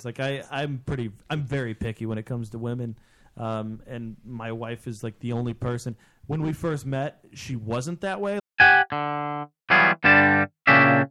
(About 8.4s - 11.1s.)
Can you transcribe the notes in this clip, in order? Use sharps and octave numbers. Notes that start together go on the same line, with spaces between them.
G4 F#5 G#5
D3
E3 F#3 G3 B3 F4 G#4
G2 D3 G3 D4 A5
A#2 C#3 C#4 D4 G4 E5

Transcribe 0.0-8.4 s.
Like I I'm pretty I'm very picky when it comes to women. Um, and my wife is like the only person. When we first met, she wasn't that way.